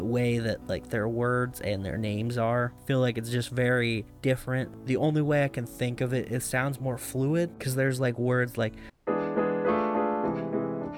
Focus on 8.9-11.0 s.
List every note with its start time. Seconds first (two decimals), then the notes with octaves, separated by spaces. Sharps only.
9.07 E3 G#3 B3 D4 G#4
9.36 E3 G#3 B3 D4 G#4
9.65 A3 D4 F4 G#4 B4
9.94 A3 D4 F4 G#4 B4
10.23 C3 E3 G#3
10.52 C3 E3 G#3
10.81 D4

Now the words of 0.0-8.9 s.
way that like their words and their names are. I feel like it's just very different. The only way I can think of it, it sounds more fluid because there's like words like